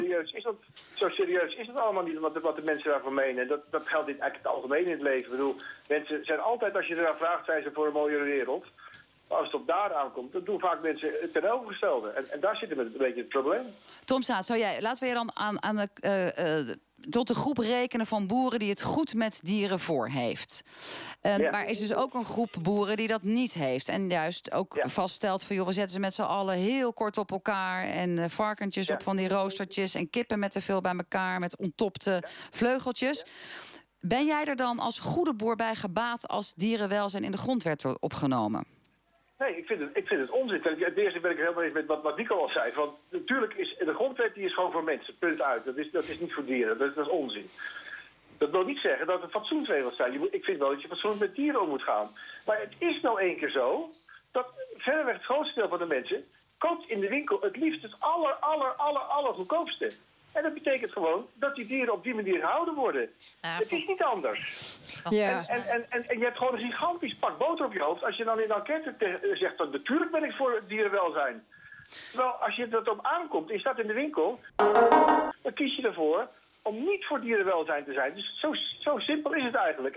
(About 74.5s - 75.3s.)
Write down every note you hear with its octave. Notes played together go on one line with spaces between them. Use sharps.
G#3
A#3
D#4
D#4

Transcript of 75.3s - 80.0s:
dan kies je ervoor om niet voor dierenwelzijn te zijn. Dus zo, zo simpel is het eigenlijk.